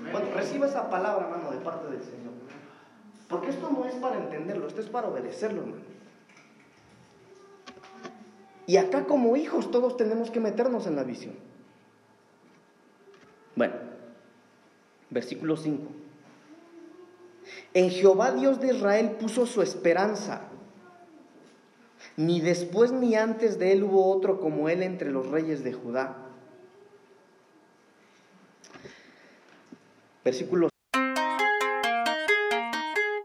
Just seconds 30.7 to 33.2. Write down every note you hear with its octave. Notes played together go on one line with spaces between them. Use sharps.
C4
D#4
G#4
C4
A#3
D#4
G#4
A#3
D#4
G#4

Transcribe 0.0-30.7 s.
Bueno, reciba esa palabra, hermano, de parte del Señor. Porque esto no es para entenderlo, esto es para obedecerlo, hermano. Y acá como hijos todos tenemos que meternos en la visión. Bueno, Versículo 5. En Jehová Dios de Israel puso su esperanza. Ni después ni antes de él hubo otro como él entre los reyes de Judá. Versículo